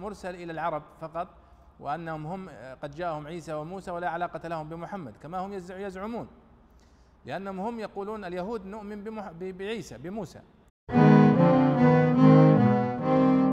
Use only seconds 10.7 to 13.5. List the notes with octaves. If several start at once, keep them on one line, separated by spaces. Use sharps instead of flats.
D#3 G#3 B3
D3 F3 C4
D#3 B3
D#3 G#3 C4
B2 B3
D#3 G3 C4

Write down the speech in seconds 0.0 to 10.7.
مرسل إلى العرب فقط وأنهم هم قد جاءهم عيسى وموسى ولا علاقة لهم بمحمد كما هم يزعمون. لأنهم هم يقولون اليهود نؤمن بعيسى بموسى